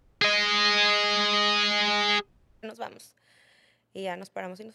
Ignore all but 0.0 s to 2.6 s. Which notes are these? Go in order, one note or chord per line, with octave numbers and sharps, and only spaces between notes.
G#4 D#5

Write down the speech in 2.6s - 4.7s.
nos vamos. Y ya nos paramos y nos